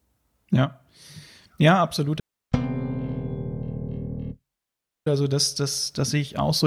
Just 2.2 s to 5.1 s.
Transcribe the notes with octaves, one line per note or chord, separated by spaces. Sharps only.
D#1 C3 B3 C4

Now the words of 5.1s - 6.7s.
Also das, das, das sehe ich auch so.